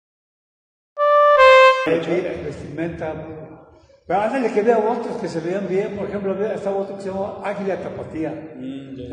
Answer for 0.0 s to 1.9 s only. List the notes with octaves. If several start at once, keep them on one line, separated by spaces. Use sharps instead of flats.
D5
C5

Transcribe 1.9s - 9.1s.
eh, eh, vestimenta. Pero ándale que vea otros que se vean bien. Por ejemplo, había- estaba otro que se llamaba Águila Tapatía. Mm.